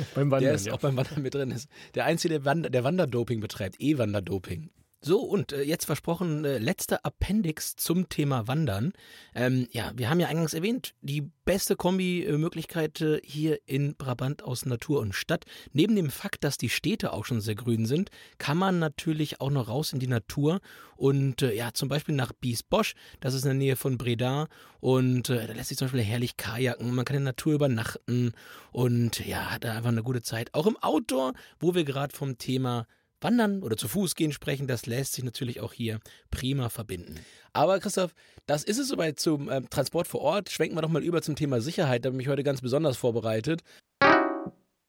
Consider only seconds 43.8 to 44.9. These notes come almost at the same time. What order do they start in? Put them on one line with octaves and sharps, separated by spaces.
C#4 G4 D#4 E4 F#4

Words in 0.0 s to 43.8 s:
beim Wandern, der ist ja. auch beim Wandern mit drin. Ist der Einzige, der, Wander, der Wanderdoping betreibt, E-Wanderdoping. So, und äh, jetzt versprochen, äh, letzter Appendix zum Thema Wandern. Ähm, ja, wir haben ja eingangs erwähnt, die beste Kombi-Möglichkeit äh, hier in Brabant aus Natur und Stadt. Neben dem Fakt, dass die Städte auch schon sehr grün sind, kann man natürlich auch noch raus in die Natur und äh, ja, zum Beispiel nach Biesbosch, das ist in der Nähe von Breda und äh, da lässt sich zum Beispiel herrlich kajaken, man kann in der Natur übernachten und ja, hat da einfach eine gute Zeit. Auch im Outdoor, wo wir gerade vom Thema Wandern oder zu Fuß gehen sprechen, das lässt sich natürlich auch hier prima verbinden. Aber Christoph, das ist es soweit zum äh, Transport vor Ort. Schwenken wir doch mal über zum Thema Sicherheit. Da bin ich heute ganz besonders vorbereitet.